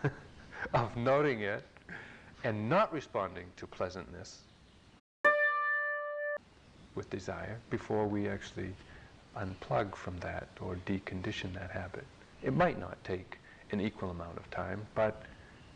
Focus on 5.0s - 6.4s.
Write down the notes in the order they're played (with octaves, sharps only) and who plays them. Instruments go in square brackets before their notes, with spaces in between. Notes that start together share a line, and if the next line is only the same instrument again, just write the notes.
[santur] D5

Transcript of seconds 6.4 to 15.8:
with desire before we actually unplug from that or decondition that habit. It might not take an equal amount of time, but